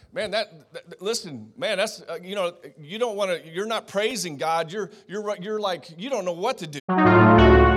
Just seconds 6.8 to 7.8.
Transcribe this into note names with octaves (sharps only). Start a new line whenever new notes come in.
F#3
D#4
A2 F4
A3
C#2 F#4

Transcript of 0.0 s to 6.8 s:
Man, that, that listen, man, that's uh, you know, you don't want to. You're not praising God. You're you're you're like you don't know what to do.